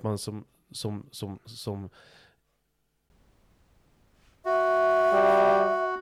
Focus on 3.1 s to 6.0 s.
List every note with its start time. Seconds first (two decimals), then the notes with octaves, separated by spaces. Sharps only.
4.46 F#4 E5
5.13 G3